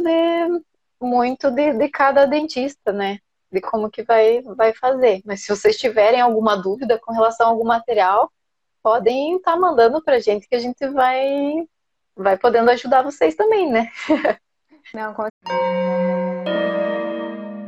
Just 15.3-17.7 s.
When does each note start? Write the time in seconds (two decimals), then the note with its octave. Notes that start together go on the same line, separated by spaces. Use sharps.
15.46 F#3 C5 A#5
16.46 G#3 A#3 E4 D5 D#5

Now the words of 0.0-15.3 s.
de muito de, de cada dentista, né? De como que vai, vai fazer. Mas se vocês tiverem alguma dúvida com relação a algum material, podem estar tá mandando para a gente que a gente vai vai podendo ajudar vocês também, né? Não, com